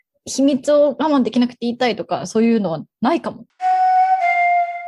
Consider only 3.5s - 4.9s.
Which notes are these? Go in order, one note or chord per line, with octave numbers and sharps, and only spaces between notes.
F#5
F5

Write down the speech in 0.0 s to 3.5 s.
秘密を我慢できなくて言いたいとか、そういうのはないかも。